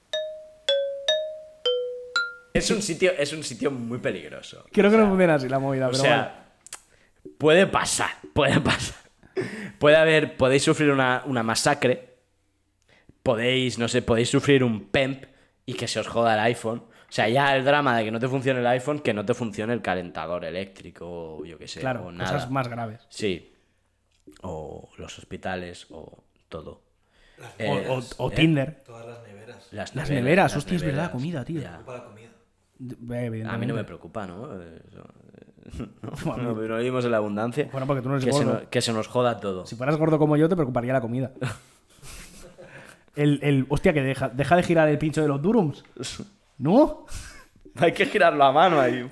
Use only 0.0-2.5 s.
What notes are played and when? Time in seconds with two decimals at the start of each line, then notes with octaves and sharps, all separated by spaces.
0.13 D#5
0.69 C#5
1.08 D#5
1.66 B4
2.16 F6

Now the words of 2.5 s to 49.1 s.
es un sitio, es un sitio muy peligroso. Creo que no funciona así la movida, O pero sea, puede pasar, puede pasar. Puede haber, podéis sufrir una, una masacre, podéis, no sé, podéis sufrir un PEMP y que se os joda el iPhone. O sea, ya el drama de que no te funcione el iPhone, que no te funcione el calentador eléctrico o yo qué sé. Claro, o nada. cosas más graves. Sí. O los hospitales, o todo. O, Eh, o- o eh, Tinder. Todas las neveras. Las Las neveras, las hostia, es verdad, comida, tío. ya. Para la comida. Eh. A mí no me preocupa, ¿no? Eso, no, no, no vivimos en la abundancia. Bueno, porque tú no eres que, se gordo. nos, que se nos joda todo. Si fueras gordo como yo, te preocuparía la comida. el, el, hostia, que deja, deja de girar el pincho de los durums. ¿No? Hay que girarlo a mano ahí.